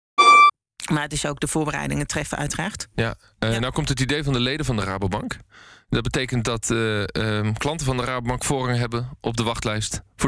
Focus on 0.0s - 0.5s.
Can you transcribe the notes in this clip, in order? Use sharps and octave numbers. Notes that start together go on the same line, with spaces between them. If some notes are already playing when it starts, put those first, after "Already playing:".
D6